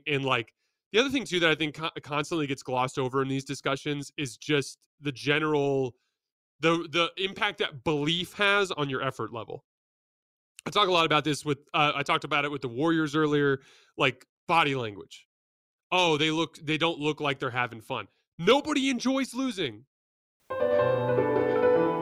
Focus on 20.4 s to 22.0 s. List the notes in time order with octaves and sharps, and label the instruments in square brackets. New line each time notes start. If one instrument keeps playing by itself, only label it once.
[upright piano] C5
[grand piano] B3 [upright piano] D5
[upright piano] D5
[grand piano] B2 [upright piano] C5
[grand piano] B2
[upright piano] B4
[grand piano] D4 [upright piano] A4
[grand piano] B3 [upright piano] A4
[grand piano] A4
[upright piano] B4
[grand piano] E3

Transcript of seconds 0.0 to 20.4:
And like the other thing too that I think co- constantly gets glossed over in these discussions is just the general the the impact that belief has on your effort level. I talk a lot about this with uh, I talked about it with the Warriors earlier, like body language. Oh, they look they don't look like they're having fun. Nobody enjoys losing.